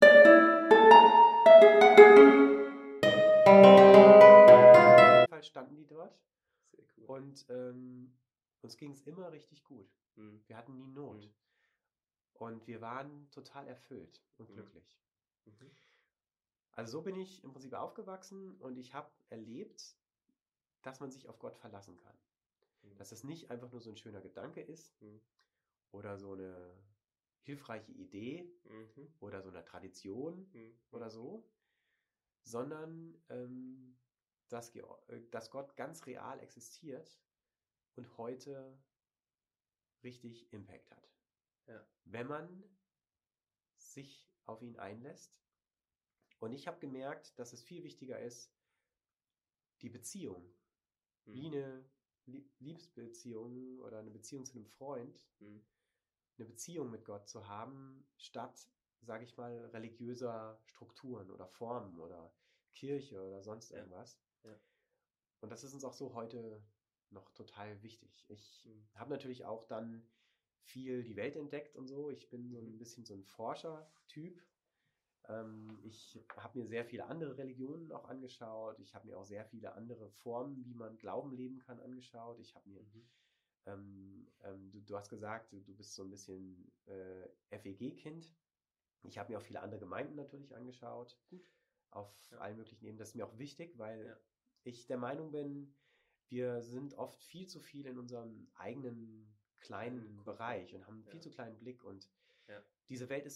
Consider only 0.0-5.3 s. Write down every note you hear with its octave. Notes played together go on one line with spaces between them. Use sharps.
D5
E4
A4
A#5
E5
G#4
F#5
G#4
C#4
D#5
G3
C4
G4
G#3
B4
B2
F4
E5